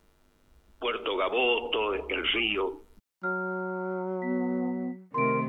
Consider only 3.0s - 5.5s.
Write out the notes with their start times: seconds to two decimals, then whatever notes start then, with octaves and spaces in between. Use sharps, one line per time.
3.23 F#3 F6
4.22 B3 B6
5.14 C3 D#3 A3 A#4 C6 D7